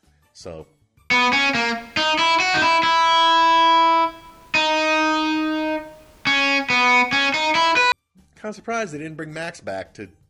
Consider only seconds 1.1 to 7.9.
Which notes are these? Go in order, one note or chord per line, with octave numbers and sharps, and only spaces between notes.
B3
C#4
A#3
D#4
E4
F#4
D#4
E4
E4
D#4
C#4
B3
C#4
D#4
E4
B4